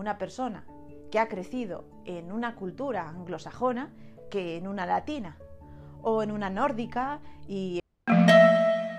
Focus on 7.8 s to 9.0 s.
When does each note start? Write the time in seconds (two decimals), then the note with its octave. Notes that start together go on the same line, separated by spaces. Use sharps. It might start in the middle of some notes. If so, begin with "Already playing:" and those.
8.08 F3 A3 A#3
8.28 D#5 E5